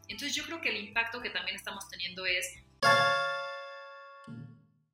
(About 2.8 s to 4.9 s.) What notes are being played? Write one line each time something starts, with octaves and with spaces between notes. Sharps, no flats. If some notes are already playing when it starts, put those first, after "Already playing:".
C#5 F5 A5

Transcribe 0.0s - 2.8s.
Entonces yo creo que el impacto que también estamos teniendo es